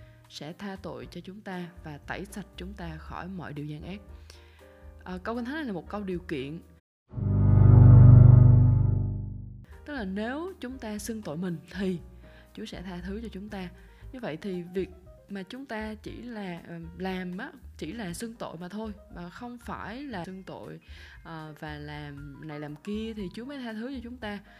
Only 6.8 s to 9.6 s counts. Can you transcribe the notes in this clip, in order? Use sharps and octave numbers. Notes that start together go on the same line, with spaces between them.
G1 B2